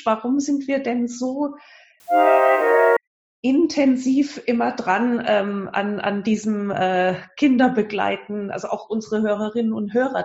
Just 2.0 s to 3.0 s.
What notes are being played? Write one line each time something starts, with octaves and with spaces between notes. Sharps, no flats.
D#4 G4 C5 F5
E5
E5
F#4 A#4 C#5 D#5
E5